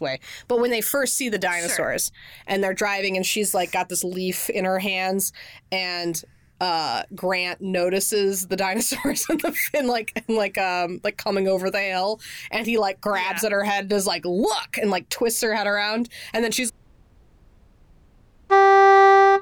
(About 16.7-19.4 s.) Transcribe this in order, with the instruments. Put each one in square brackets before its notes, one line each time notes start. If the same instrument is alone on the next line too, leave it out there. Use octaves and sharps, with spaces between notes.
[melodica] G4